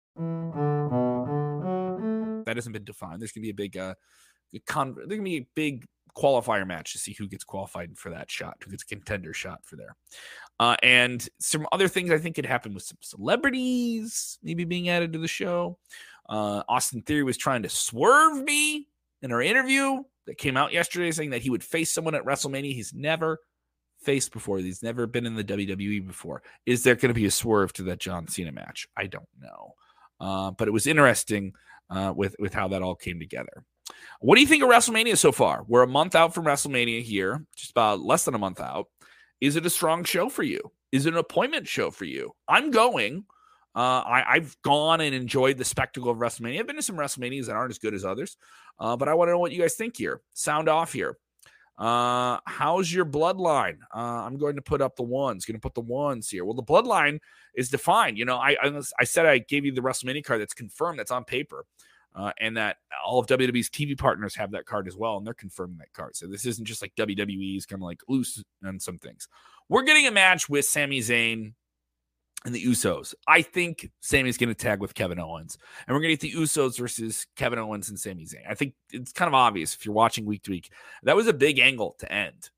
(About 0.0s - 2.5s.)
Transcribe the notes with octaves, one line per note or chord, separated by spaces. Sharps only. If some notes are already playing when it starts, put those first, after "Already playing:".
E3
D3
B2
D3
F#3
A3